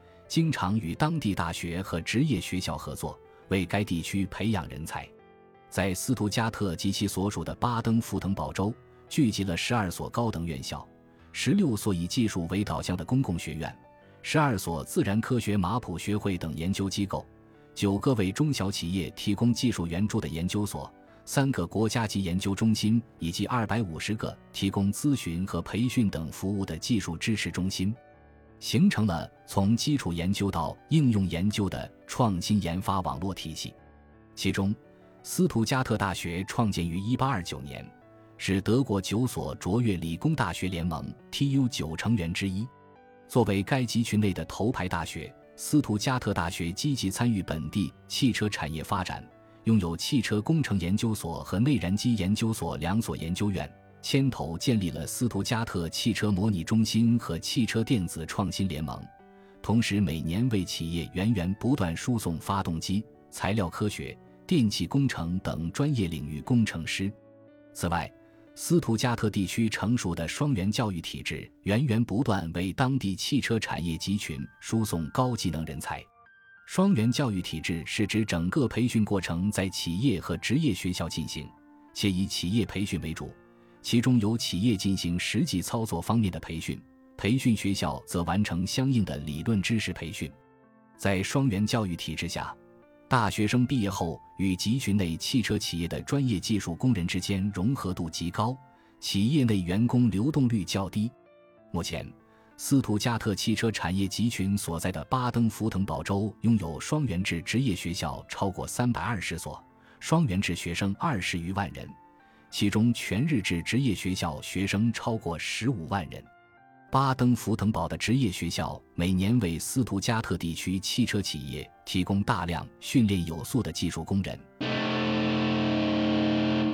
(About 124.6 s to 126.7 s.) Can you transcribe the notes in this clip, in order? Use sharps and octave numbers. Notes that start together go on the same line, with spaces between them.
A3 D#4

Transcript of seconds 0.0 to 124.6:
经常与当地大学和职业学校合作，为该地区培养人才。在斯图加特及其所属的巴登符腾堡州，聚集了十二所高等院校，十六所以技术为导向的公共学院。十二所自然科学马普学会等研究机构，九个为中小企业提供技术援助的研究所，三个国家级研究中心，以及二百五十个提供咨询和培训等服务的技术支持中心，形成了从基础研究到应用研究的创新研发网络体系。其中，斯图加特大学创建于一八二九年，是德国九所卓越理工大学联盟 （TU 九）成员之一。作为该集群内的头牌大学，斯图加特大学积极参与本地汽车产业发展，拥有汽车工程研究所和内燃机研究所两所研究院，牵头建立了斯图加特汽车模拟中心和汽车电子创新联盟，同时每年为企业源源不断输送发动机、材料科学、电气工程等专业领域工程师。此外，斯图加特地区成熟的双元教育体制，源源不断为当地汽车产业集群输送高技能人才。双元教育体制是指整个培训过程在企业和职业学校进行，且以企业培训为主，其中由企业进行实际操作方面的培训，培训学校则完成相应的理论知识培训。在双元教育体制下。大学生毕业后与集群内汽车企业的专业技术工人之间融合度极高，企业内员工流动率较低。目前，斯图加特汽车产业集群所在的巴登符腾堡州拥有双元制职业学校超过三百二十所，双元制学生二十余万人，其中全日制职业学校学生超过十五万人。巴登符腾堡的职业学校每年为斯图加特地区汽车企业提供大量训练有素的技术工人，